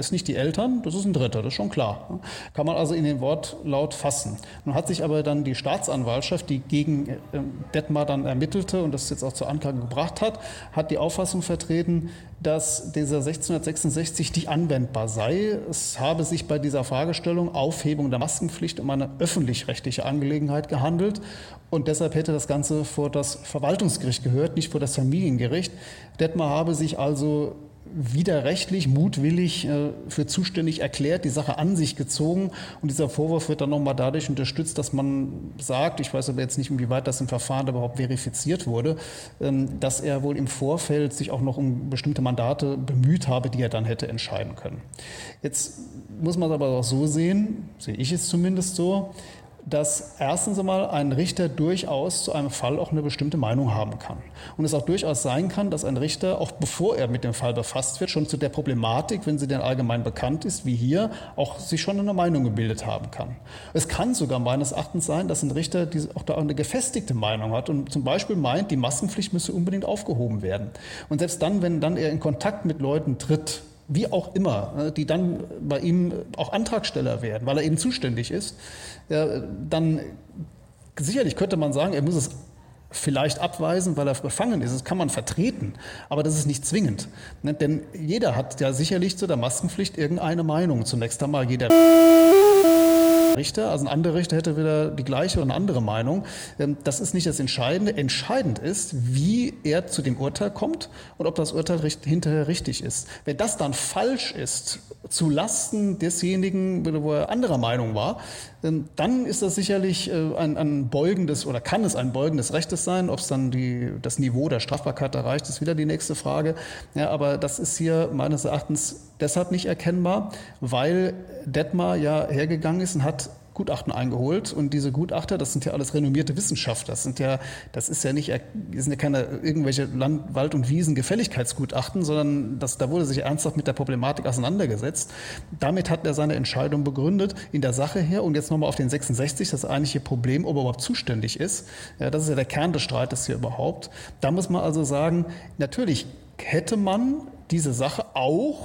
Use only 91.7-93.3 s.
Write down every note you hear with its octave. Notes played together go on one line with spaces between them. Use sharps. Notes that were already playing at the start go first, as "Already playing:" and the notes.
Already playing: E4
G4
G#4
G4
E4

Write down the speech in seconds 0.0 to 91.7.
ist nicht die Eltern, das ist ein Dritter, das ist schon klar. Kann man also in den Wortlaut fassen. Nun hat sich aber dann die Staatsanwaltschaft, die gegen äh, Detmar dann ermittelte und das jetzt auch zur Anklage gebracht hat, hat die Auffassung vertreten, dass dieser 1666 nicht anwendbar sei. Es habe sich bei dieser Fragestellung Aufhebung der Maskenpflicht um eine öffentlich-rechtliche Angelegenheit gehandelt und deshalb hätte das Ganze vor das Verwaltungsgericht gehört, nicht vor das Familiengericht. Detmar habe sich also widerrechtlich, mutwillig äh, für zuständig erklärt, die Sache an sich gezogen. Und dieser Vorwurf wird dann nochmal dadurch unterstützt, dass man sagt, ich weiß aber jetzt nicht, inwieweit das im Verfahren überhaupt verifiziert wurde, ähm, dass er wohl im Vorfeld sich auch noch um bestimmte Mandate bemüht habe, die er dann hätte entscheiden können. Jetzt muss man es aber auch so sehen, sehe ich es zumindest so, dass erstens einmal ein Richter durchaus zu einem Fall auch eine bestimmte Meinung haben kann. Und es auch durchaus sein kann, dass ein Richter, auch bevor er mit dem Fall befasst wird, schon zu der Problematik, wenn sie denn allgemein bekannt ist, wie hier, auch sich schon eine Meinung gebildet haben kann. Es kann sogar meines Erachtens sein, dass ein Richter auch da eine gefestigte Meinung hat und zum Beispiel meint, die Maskenpflicht müsse unbedingt aufgehoben werden. Und selbst dann, wenn dann er in Kontakt mit Leuten tritt, wie auch immer, ne, die dann bei ihm auch Antragsteller werden, weil er eben zuständig ist, dann sicherlich könnte man sagen, er muss es vielleicht abweisen, weil er befangen ist. Das kann man vertreten, aber das ist nicht zwingend. Ne, denn jeder hat ja sicherlich zu der Maskenpflicht irgendeine Meinung. Zunächst einmal jeder